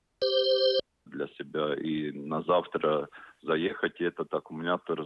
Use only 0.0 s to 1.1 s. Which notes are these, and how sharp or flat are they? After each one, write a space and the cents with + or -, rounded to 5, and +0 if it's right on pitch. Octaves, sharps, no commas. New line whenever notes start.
G4 +0 C5 -5